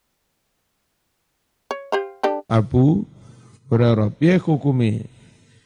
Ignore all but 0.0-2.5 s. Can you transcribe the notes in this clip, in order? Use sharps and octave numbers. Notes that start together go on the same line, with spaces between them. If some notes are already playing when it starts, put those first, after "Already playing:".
C#5
G4 C5 F5
D4 G4 A4